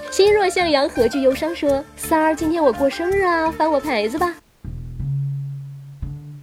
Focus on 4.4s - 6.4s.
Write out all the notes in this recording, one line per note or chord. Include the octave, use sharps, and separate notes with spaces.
E1
C#3
D3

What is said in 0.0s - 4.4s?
心若向阳，何惧忧伤？说三儿，今天我过生日啊，翻我牌子吧。